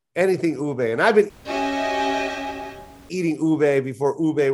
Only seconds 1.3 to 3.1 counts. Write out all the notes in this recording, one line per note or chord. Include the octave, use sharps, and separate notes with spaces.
C#4 F#4 G4 D#5 E5 G#5